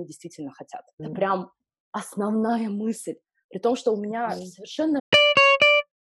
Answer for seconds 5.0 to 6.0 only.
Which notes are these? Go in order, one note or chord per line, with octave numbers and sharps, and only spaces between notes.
D5
C#5
D5